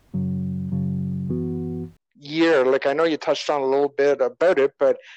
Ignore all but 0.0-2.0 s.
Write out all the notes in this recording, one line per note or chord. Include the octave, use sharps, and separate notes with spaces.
F#2 C#3 F#3
F#2 C#3 F#3
F#2 E3 B3 F#4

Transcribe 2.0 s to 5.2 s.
year? Like I know you touched on a little bit about it, but